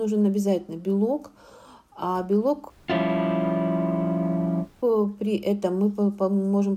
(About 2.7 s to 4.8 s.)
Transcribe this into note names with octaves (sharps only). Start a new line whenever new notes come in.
F3 G3 C#4 E4 F4